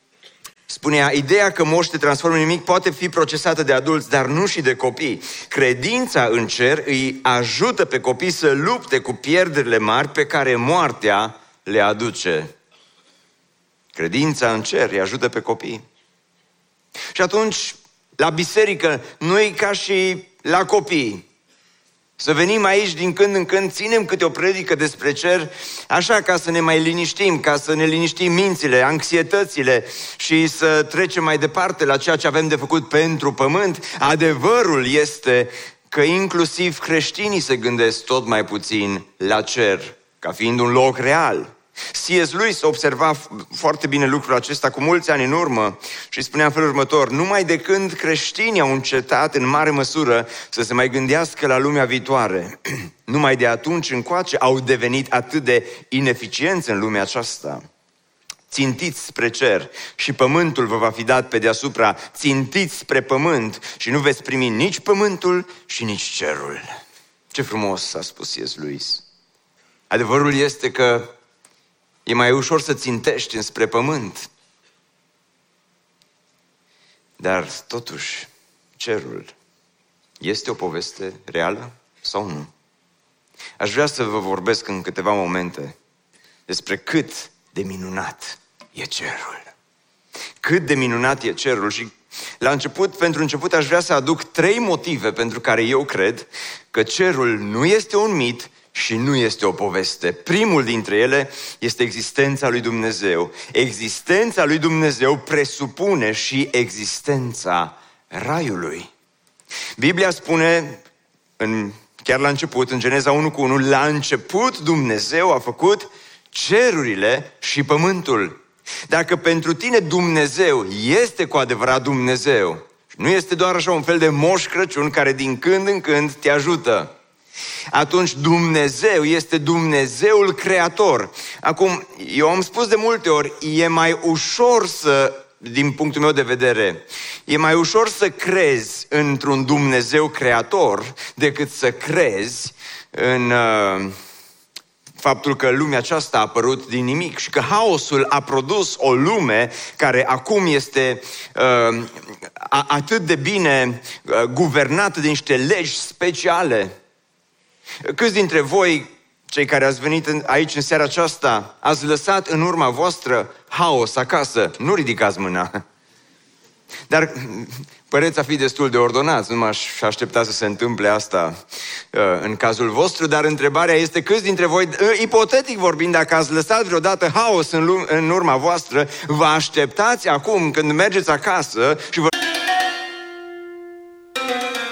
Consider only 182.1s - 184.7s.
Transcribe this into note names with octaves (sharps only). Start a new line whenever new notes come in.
F4
E4
F4
F#4
F4
C4
B3
C4
A#3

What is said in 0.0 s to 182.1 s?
spunea, ideea că moși te transformă în nimic poate fi procesată de adulți, dar nu și de copii. Credința în cer îi ajută pe copii să lupte cu pierderile mari pe care moartea le aduce. Credința în cer îi ajută pe copii. Și atunci, la biserică, noi ca și la copii, să venim aici din când în când, ținem câte o predică despre cer, așa ca să ne mai liniștim, ca să ne liniștim mințile, anxietățile și să trecem mai departe la ceea ce avem de făcut pentru pământ. Adevărul este că inclusiv creștinii se gândesc tot mai puțin la cer, ca fiind un loc real. C.S. Lewis observa foarte bine lucrul acesta cu mulți ani în urmă și spunea în felul următor, numai de când creștinii au încetat în mare măsură să se mai gândească la lumea viitoare, numai de atunci încoace au devenit atât de ineficienți în lumea aceasta. Țintiți spre cer și pământul vă va fi dat pe deasupra, țintiți spre pământ și nu veți primi nici pământul și nici cerul. Ce frumos a spus C.S. Lewis. Adevărul este că E mai ușor să țintești înspre pământ. Dar, totuși, cerul este o poveste reală sau nu? Aș vrea să vă vorbesc în câteva momente despre cât de minunat e cerul. Cât de minunat e cerul și la început, pentru început, aș vrea să aduc trei motive pentru care eu cred că cerul nu este un mit, și nu este o poveste. Primul dintre ele este existența lui Dumnezeu. Existența lui Dumnezeu presupune și existența raiului. Biblia spune, în, chiar la început, în Geneza 1 cu 1, la început Dumnezeu a făcut cerurile și pământul. Dacă pentru tine Dumnezeu este cu adevărat Dumnezeu, nu este doar așa un fel de moș Crăciun care din când în când te ajută, atunci Dumnezeu este Dumnezeul creator. Acum, eu am spus de multe ori, e mai ușor să, din punctul meu de vedere, e mai ușor să crezi într-un Dumnezeu creator decât să crezi în uh, faptul că lumea aceasta a apărut din nimic și că haosul a produs o lume care acum este uh, atât de bine uh, guvernată de niște legi speciale. Câți dintre voi, cei care ați venit aici în seara aceasta, ați lăsat în urma voastră haos acasă? Nu ridicați mâna. Dar păreți a fi destul de ordonați, nu m-aș aștepta să se întâmple asta uh, în cazul vostru, dar întrebarea este câți dintre voi, uh, ipotetic vorbind, dacă ați lăsat vreodată haos în, în urma voastră, vă așteptați acum când mergeți acasă și vă